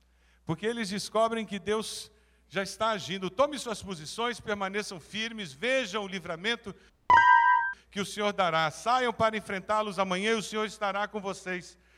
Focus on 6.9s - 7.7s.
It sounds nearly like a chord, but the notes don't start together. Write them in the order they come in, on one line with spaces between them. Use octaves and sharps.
B5 A#5 G6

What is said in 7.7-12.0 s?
que o Senhor dará. Saiam para enfrentá-los amanhã e o Senhor estará com vocês.